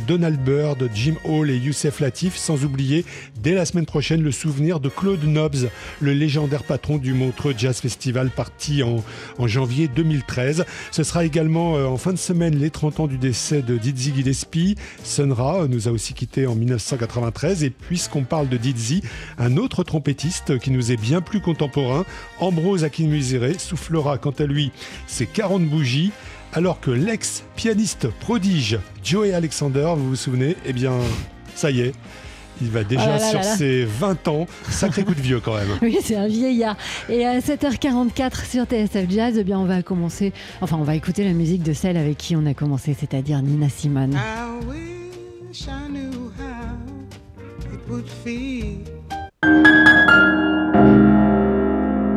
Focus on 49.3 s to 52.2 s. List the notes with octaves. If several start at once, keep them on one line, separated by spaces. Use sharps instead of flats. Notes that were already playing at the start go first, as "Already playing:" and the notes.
D#2 D#3 G6
G#6
G#6
F6
C#2 C3 D#3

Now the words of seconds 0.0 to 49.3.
Donald Byrd, Jim Hall et Youssef Latif, sans oublier dès la semaine prochaine le souvenir de Claude Nobbs, le légendaire patron du Montreux Jazz Festival parti en, janvier 2013. Ce sera également euh, en fin de semaine les 30 ans du décès de Dizzy Gillespie. Sunra nous a aussi quitté en 1993 et puisqu'on parle de Dizzy, un autre trompettiste qui nous est bien plus contemporain, Ambrose Akinmusire, soufflera quant à lui ses 40 bougies, alors que l'ex-pianiste prodige Joey Alexander, vous vous souvenez, eh bien, ça y est, Il va déjà Oh sur ses 20 ans. Sacré coup de vieux quand même. Oui, c'est un vieillard. Et à 7h44 sur TSF Jazz, eh bien, on va commencer, enfin, on va écouter la musique de celle avec qui on a commencé, c'est-à-dire Nina Simone. I wish I knew how it would feel